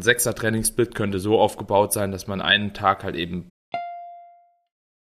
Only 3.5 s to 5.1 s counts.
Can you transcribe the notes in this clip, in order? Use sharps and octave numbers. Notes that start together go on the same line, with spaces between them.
F5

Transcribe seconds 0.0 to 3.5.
sechser Trainingssplit könnte so aufgebaut sein, dass man einen Tag halt eben